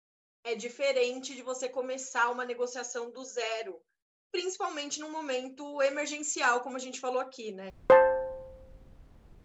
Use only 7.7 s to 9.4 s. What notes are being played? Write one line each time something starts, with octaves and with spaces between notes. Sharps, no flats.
C5 A5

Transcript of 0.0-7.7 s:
é diferente de você começar uma negociação do zero, principalmente num momento emergencial, como a gente falou aqui, né?